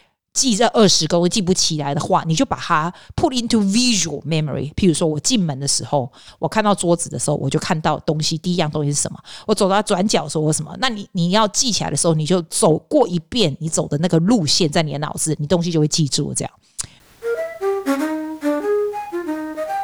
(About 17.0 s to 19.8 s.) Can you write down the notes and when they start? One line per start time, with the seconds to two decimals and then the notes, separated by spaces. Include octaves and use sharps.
17.23 A#4
17.36 E5
17.60 G4
17.86 C#4
17.99 D#4
18.42 D4
18.62 G#4
18.93 G#5
19.12 F4
19.25 D#4
19.56 D#5
19.68 G5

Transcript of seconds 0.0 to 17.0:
记这二十个，我记不起来的话，你就把它 put into visual memory。譬如说我进门的时候，我看到桌子的时候，我就看到东西，第一样东西是什么？我走到转角的时候，我什么？那你你要记起来的时候，你就走过一遍你走的那个路线，在你的脑子，你东西就会记住这样。